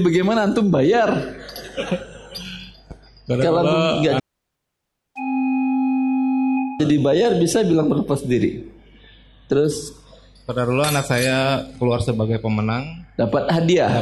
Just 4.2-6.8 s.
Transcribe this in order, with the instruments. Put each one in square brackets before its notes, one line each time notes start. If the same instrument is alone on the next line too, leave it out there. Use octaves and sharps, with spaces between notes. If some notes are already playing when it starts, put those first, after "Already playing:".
[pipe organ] C4 G#5